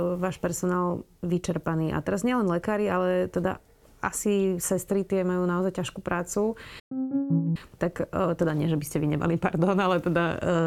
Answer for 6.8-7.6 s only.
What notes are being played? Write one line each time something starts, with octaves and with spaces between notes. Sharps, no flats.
C4
C#4
E3